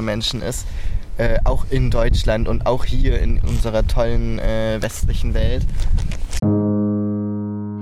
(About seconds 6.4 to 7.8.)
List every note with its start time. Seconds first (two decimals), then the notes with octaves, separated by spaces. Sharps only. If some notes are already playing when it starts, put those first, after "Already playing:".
6.42 G#2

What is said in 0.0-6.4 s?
Menschen ist, äh, auch in Deutschland und auch hier in unserer tollen äh, westlichen Welt,